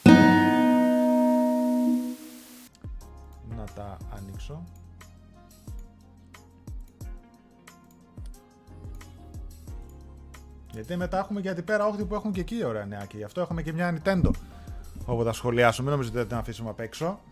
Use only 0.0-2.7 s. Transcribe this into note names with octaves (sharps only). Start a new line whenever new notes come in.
B3 D#4